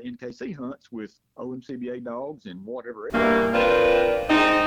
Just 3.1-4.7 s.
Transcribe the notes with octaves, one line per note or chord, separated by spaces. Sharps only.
G2 B2 E3 A#3
C4 D4 F4 A#4 B4
G#3 C4 D#4